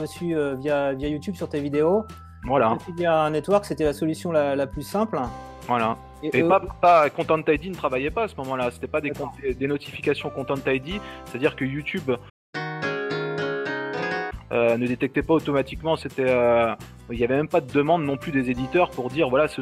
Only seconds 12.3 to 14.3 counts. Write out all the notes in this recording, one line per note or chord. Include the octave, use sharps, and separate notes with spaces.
D#3 F#4
G#3 C#4 G#4
D#3 F4
G#3 C#4
C#3 D#4
F3 B3
G#4
F#4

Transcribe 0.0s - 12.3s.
reçues via, via YouTube sur tes vidéos. Voilà. Via un network, c'était la solution la, la plus simple. Voilà. Et, pas, pas, Content ID ne travaillait pas à ce moment-là. C'était pas des, des, notifications Content ID, c'est-à-dire que YouTube